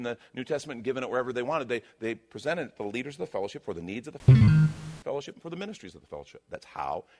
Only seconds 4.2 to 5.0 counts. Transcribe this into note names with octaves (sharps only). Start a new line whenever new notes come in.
C3
A3
G#2
D#3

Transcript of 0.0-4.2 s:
the New Testament and giving it wherever they wanted. They, they presented it to the leaders of the fellowship for the needs of the